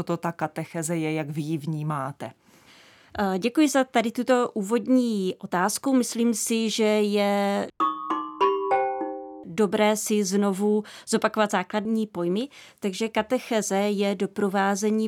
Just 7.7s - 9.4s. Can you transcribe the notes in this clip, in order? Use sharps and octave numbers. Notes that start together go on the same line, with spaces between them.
D#4 C#6 D#6
D#4 C6 D6
G4 B5 C#6
C5 G5 A5
D#4